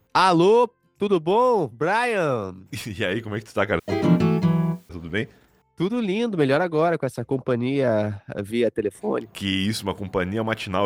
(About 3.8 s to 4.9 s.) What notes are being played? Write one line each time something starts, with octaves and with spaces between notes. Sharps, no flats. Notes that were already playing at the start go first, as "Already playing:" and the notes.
E4 G4 G#4 A#4 D#5
B2 D3 E3 F3 D4 A#4
E3 A3 F#4 A4
D#2 E3 F#3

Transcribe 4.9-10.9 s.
Tudo bem? Tudo lindo, melhor agora com essa companhia via telefone. Que isso, uma companhia matinal.